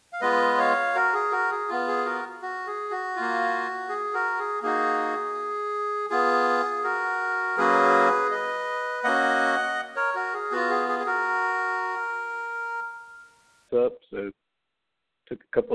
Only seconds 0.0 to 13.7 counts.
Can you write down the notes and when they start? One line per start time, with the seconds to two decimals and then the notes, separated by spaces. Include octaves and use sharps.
0.13 F5
0.21 G#3 B3 F4 B4 D#5
0.58 C#5 F5
0.95 F#4 A#4
1.13 G#4
1.31 F#4 A#4
1.51 G#4
1.69 B3 F4
1.88 G#4
2.05 F#4 A#4
2.42 F#4
2.67 G#4
2.91 F#4
3.16 A#3 F4
3.89 G#4
4.14 F#4 A#4
4.39 G#4
4.63 A#3 D#4 F#4 G#4
6.10 B3 F4 G#4
6.83 F#4 A#4
7.57 F#3 A#3 C#4 F#4 G#4 B4
8.31 B4 D#5
9.04 A#3 C#4 F#4 D#5 F#5
9.96 A#4 C#5
10.14 F#4 A#4
10.34 G#4
10.52 B3 F4 F#4
10.70 G#4
10.88 G#4
11.00 G#4
11.06 F#4 A#4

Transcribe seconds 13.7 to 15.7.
up. So took a couple